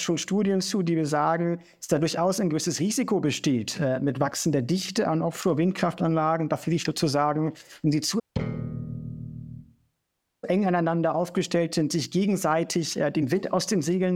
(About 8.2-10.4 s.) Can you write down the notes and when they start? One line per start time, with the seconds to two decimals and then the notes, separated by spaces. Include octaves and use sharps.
8.36 D#1 B2